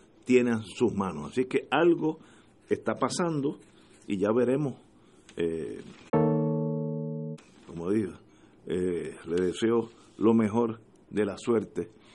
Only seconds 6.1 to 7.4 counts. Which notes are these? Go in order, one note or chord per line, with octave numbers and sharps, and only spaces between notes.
D#3 A#3 A4 C#5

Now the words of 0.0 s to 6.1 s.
tiene en sus manos. Así que algo está pasando y ya veremos, eh,